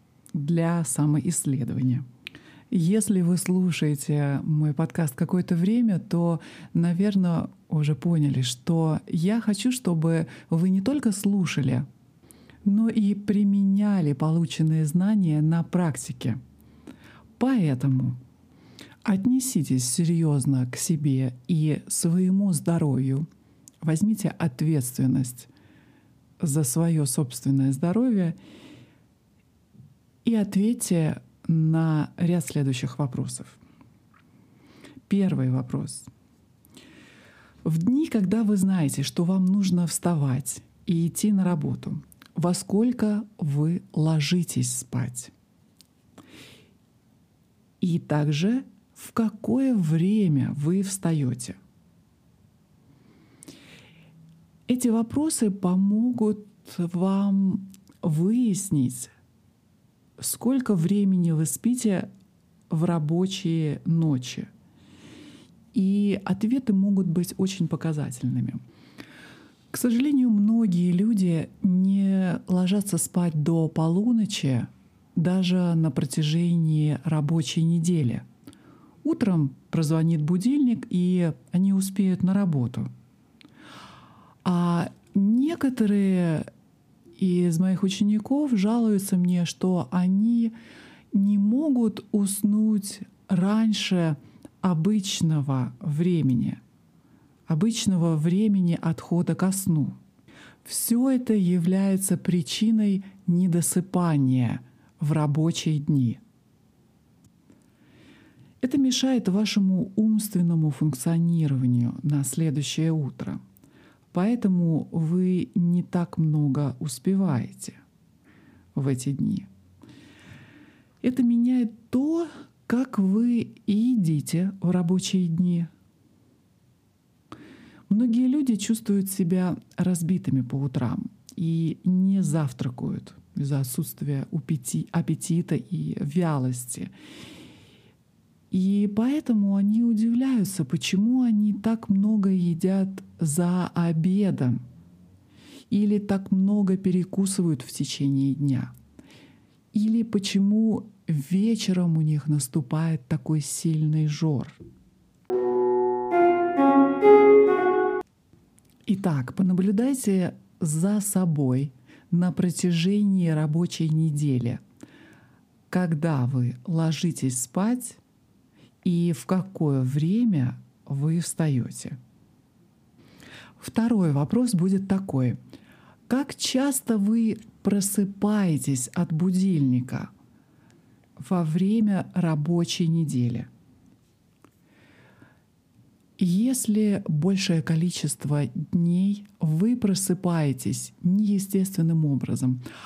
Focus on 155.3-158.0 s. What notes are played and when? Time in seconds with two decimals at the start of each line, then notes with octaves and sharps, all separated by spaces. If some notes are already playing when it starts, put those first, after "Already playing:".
Already playing: B2
156.12 F4
156.57 C#4
157.02 G#4
157.48 F#4